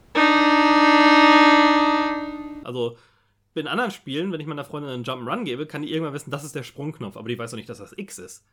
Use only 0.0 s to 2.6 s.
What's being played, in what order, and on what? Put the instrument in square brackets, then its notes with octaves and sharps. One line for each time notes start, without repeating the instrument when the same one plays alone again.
[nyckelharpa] D4 D#4